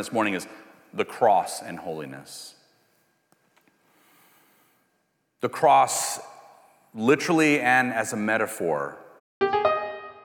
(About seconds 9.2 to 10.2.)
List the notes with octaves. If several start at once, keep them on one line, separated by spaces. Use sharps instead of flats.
G4
G#4
D#5